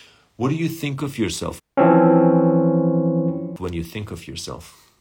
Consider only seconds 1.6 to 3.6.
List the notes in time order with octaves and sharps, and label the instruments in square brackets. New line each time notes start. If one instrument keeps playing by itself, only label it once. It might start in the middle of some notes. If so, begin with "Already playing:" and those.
[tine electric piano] E3 F3 C4 C#4